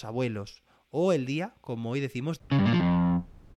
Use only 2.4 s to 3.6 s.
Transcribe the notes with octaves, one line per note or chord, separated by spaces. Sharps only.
C#3
G2
A#2
F3
F2